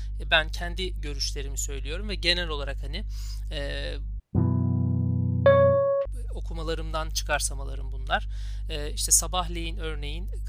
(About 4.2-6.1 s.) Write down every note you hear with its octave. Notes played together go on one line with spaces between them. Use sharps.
F#2 B2 E3
C#5